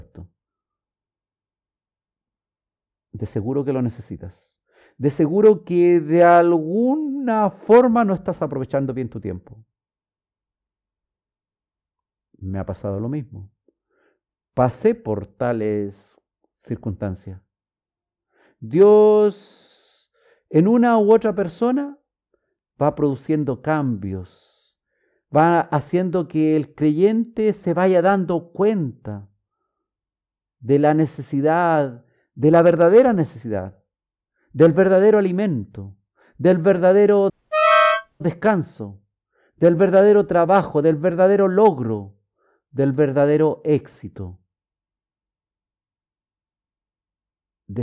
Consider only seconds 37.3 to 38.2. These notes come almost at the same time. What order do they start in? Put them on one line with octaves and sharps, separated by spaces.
D#5 E6 E5 C#6 G6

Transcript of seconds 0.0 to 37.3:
esto. De seguro que lo necesitas. De seguro que de alguna forma no estás aprovechando bien tu tiempo. Me ha pasado lo mismo. Pasé por tales circunstancias. Dios en una u otra persona va produciendo cambios, va haciendo que el creyente se vaya dando cuenta de la necesidad, de la verdadera necesidad, del verdadero alimento, del verdadero